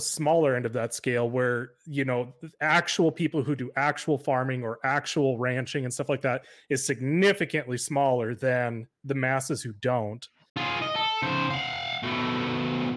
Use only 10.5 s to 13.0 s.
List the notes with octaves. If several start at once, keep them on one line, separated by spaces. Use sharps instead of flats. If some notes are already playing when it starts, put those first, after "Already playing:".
F4 G#4
D#5
A4
C#3 C5
F5 F#5
B2 A3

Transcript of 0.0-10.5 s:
smaller end of that scale where you know actual people who do actual farming or actual ranching and stuff like that is significantly smaller than the masses who don't